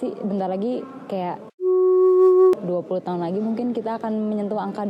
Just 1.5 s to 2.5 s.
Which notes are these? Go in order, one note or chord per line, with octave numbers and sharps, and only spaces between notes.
F#4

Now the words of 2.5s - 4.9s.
20 tahun lagi mungkin kita akan menyentuh angka